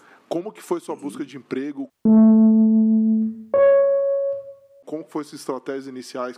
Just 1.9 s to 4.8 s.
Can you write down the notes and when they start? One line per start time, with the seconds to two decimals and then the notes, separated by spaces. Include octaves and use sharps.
2.05 A3
3.54 C#5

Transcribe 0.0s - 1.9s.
Como que foi sua busca de emprego?